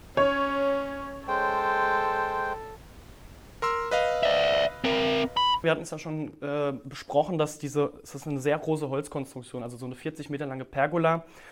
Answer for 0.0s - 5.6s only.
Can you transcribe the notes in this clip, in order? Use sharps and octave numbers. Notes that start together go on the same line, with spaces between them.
C#4 C#5
G#3 A4 C5 G5
A#4 C6 E6
B4 D#5 F5
D5 E5
C4 A#4
B5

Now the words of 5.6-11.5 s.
Wir hatten es ja schon äh, besprochen, dass diese, es ist eine sehr große Holzkonstruktion, also so eine 40 Meter lange Pergola.